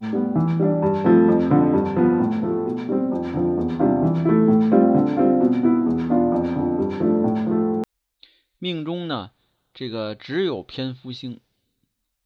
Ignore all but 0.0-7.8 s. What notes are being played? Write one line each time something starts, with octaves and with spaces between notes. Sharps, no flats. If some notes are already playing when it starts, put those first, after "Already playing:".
Already playing: A2
G3 B3
E3
G3 D4
G2
F3 A3 C4
F2
D3 F3
G2
F3 B3
A2
F3 A3
B2
G3 C4
F2
D3 F3
E2
C3 G3 D4 F4
E3
A3 E4
A2
G3 C4 F4
D3
G3 C4 F4
B2
B3 E4
E2
B2 B3 D4 F4
F2
D3 F3
G2
F3 A3 D4
A2
F3 A3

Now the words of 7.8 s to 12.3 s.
命中呢这个只有偏夫星，